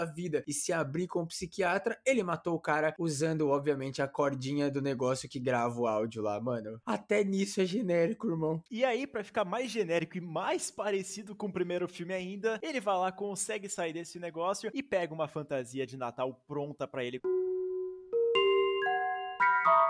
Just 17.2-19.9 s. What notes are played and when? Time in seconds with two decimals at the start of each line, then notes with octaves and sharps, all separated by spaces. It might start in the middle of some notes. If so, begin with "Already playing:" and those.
17.24 F#4
18.13 A#4
18.35 G4 C6 C7 F7
18.82 F#5 G#6
19.40 B5 F6 G6 A#6 B6 C#7
19.65 E5 A#5 B5 C#6 D#6